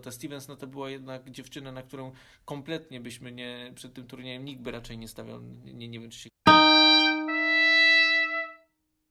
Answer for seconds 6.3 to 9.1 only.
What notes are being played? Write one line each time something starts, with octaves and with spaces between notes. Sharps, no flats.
D#4 G5
E5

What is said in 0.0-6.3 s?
ta Stevens no to była jednak dziewczyna, na którą kompletnie byśmy nie, przed tym turniejem nikt by raczej nie stawiał, nie, nie wiem czy się